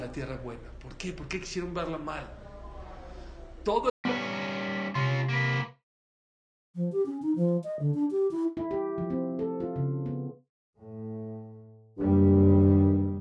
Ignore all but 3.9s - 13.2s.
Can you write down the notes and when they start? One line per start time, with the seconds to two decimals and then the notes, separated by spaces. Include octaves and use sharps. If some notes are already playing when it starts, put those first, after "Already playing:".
4.05 G3 B3 C#4 B4
4.95 C3 C#4 F4 C6
5.29 A#3 B4
6.76 F3
6.92 G4
7.06 C#4
7.22 D#4
7.36 F3
7.64 D#5
7.79 D3
7.94 D4
8.11 G4
8.31 E4
8.57 E4
8.71 G4
8.98 F3
9.10 C4
9.39 A4
9.60 F4
9.76 C#3
10.06 B3
10.77 A2
11.97 F#1 G2 D#3 G3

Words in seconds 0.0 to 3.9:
la tierra es buena? ¿Por qué? ¿Por qué quisieron verla mal? Todo